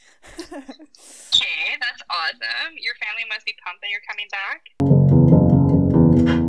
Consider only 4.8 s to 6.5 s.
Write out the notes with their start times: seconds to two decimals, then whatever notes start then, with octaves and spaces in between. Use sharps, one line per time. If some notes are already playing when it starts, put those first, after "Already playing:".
Already playing: F#1 C#3
4.90 F#1
5.11 E2
5.32 F#1
5.53 C#3
5.73 F#1
5.94 E2
6.15 E2